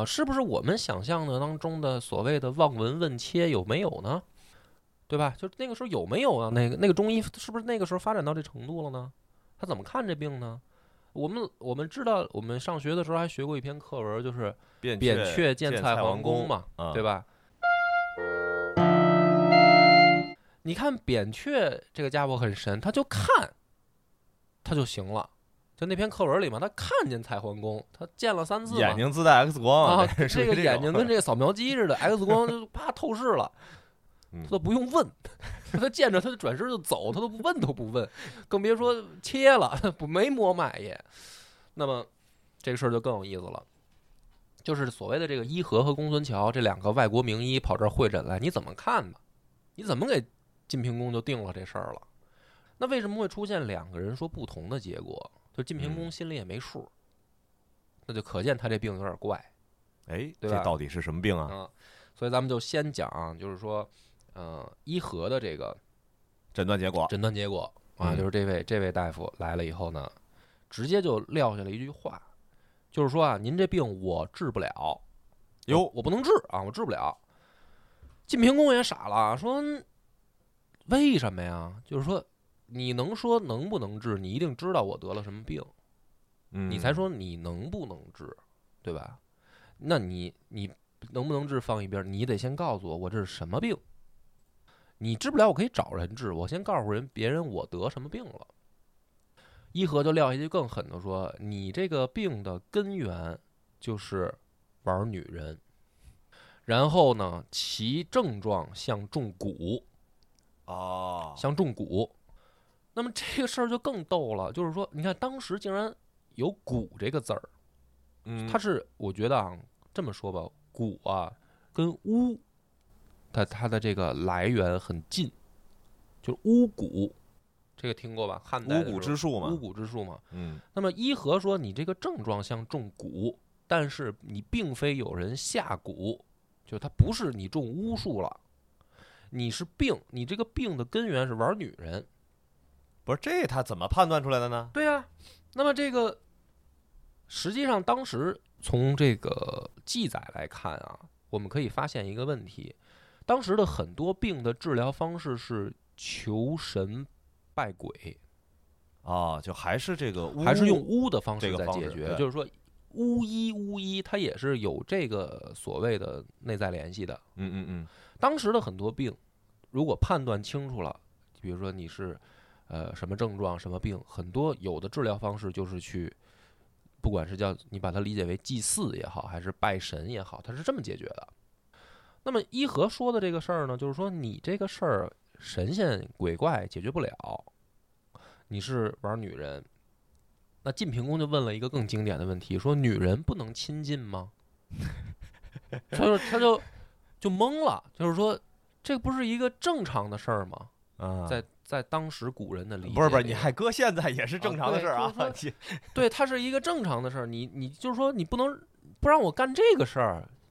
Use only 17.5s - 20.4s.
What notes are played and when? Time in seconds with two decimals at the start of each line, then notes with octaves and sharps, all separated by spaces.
17.64 F5
18.17 F2 A#4
18.77 D3 F3 D#4 E5
19.52 F5